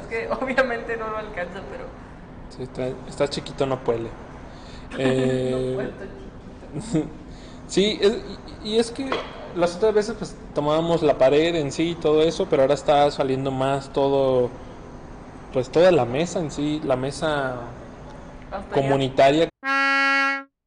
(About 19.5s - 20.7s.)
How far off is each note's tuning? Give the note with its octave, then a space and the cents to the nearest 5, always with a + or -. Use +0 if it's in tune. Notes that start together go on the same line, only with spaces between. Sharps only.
C#4 -20